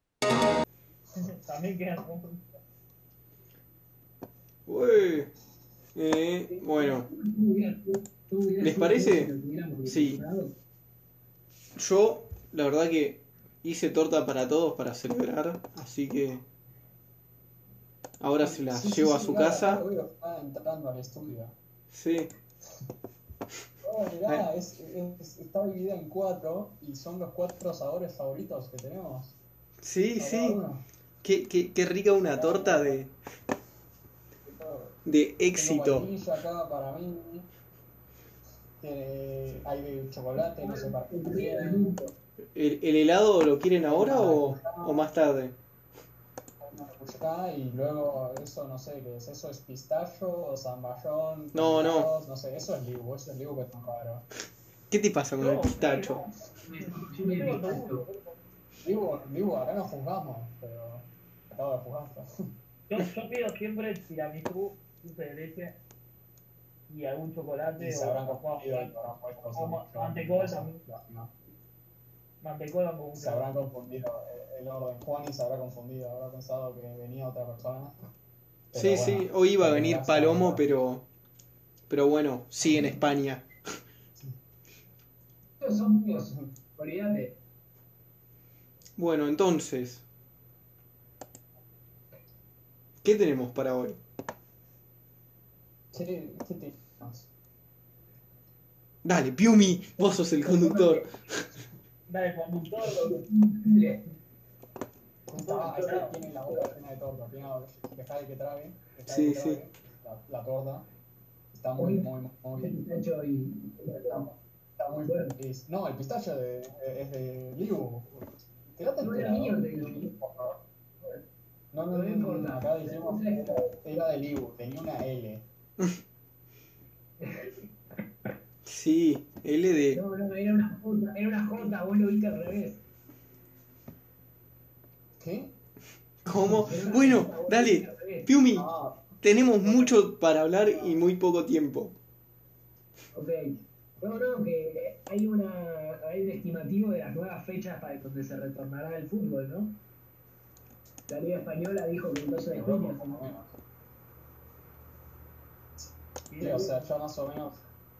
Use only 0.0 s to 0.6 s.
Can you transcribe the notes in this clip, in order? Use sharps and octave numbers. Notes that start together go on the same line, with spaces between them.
G#3
E2 D#3 A#3
G#3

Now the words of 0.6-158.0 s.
También quedan ué. Eh, bueno, ¿Les parece? Sí. yo la verdad que hice torta para todos para celebrar, así que ahora se la Sí, sí, llevo a sí, su mirá, casa. Hoy está entrando al estudio. Sí, Oh, mirá, es, es- está dividida en cuatro y son los cuatro sabores favoritos que tenemos. sí, Cada sí. uno. Qué, qué, qué rica una torta de, de éxito. acá para mí. Tiene- hay de chocolate, no sé para qué tiene. ¿El, el helado lo quieren ahora o, o más tarde? Acá, y luego eso no sé qué es, eso es pistacho o zamballón. No, no. No sé, eso es libu, eso es libu que es tan. ¿Qué te pasa con el No, pistacho? Yo tengo seguro. Libu, libu, acá no juzgamos, pero acabo de juzgar. Yo, yo pido siempre tiramisú, dulce de leche y algún chocolate Y se o, habrán o- habrán puesto o con un Se habrán confundido el, el orden. Juan y se habrá confundido, habrá pensado que venía otra persona. Pero Sí, bueno, sí, hoy iba a venir gracias, Palomo, pero pero bueno, sí en España. Son míos, olvídate. Bueno, entonces, ¿qué tenemos para hoy? ¿Qué, qué te más? Dale, Piumi, vos sos el conductor. Dale, conductor. Ah, es que tiene la boca llena de torta. Dejar que trague. dejá Sí, que sí. trague La, la torta. Está muy, muy, muy bien. Pistacho y. Está muy feliz. No, el pistacho de, es de Liu. Quédate No era mío, te digo. Favor. No, no, No no, no, era de Liu, tenía una L. Sí, L de... No, no, era una J, era una J, vos lo viste al revés. ¿Qué? ¿Cómo? Bueno, J, dale. Piumi, Ah, tenemos mucho para hablar y muy poco tiempo. Ok. No, no, que hay una hay un estimativo de las nuevas fechas para donde se retornará el fútbol, ¿no? La Liga Española dijo que el 12 de junio. Sí, o sea, ya más o menos